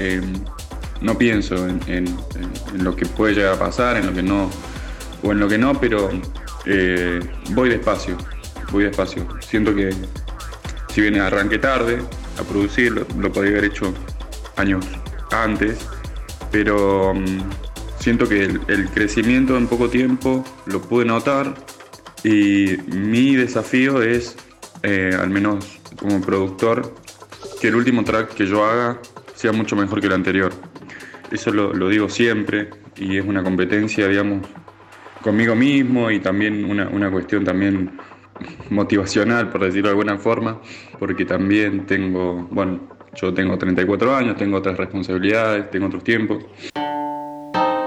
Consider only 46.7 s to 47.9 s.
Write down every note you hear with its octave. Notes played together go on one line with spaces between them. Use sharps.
D3
C4 D#4 A4